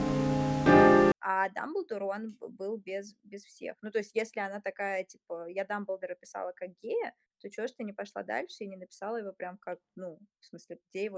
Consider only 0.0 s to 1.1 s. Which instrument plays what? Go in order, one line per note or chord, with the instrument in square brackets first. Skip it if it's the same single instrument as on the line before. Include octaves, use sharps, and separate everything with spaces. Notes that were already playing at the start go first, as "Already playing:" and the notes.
Already playing: [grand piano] D3 G#3 C4
F3 G#3 D4 G4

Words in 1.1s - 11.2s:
А Дамблдор, он был без, без всех. Ну, то есть, если она такая, типа, я Дамблдора писала как гея, то чего ж ты не пошла дальше и не написала его прям как, ну, в смысле, где его